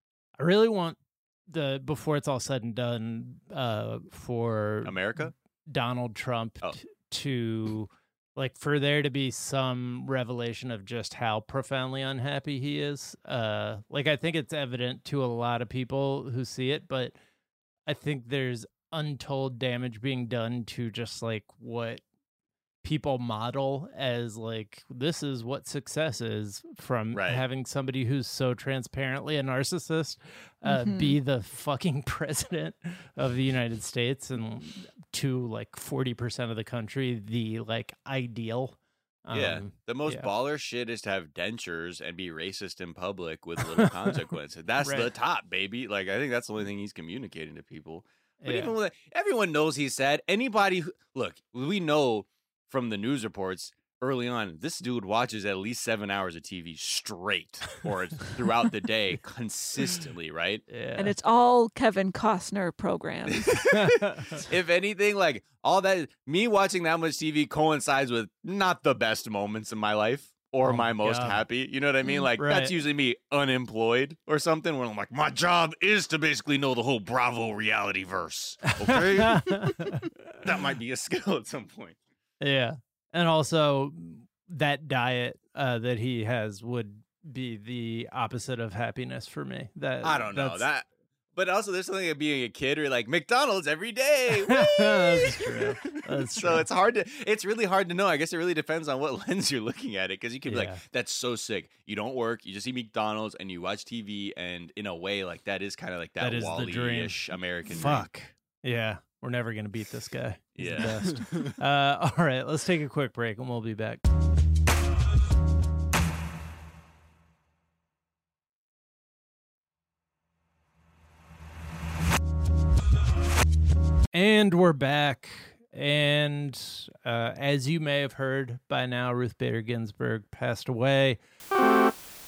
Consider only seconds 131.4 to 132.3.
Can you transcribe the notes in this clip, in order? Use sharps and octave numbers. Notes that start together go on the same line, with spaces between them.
A3 C4 F#4 G4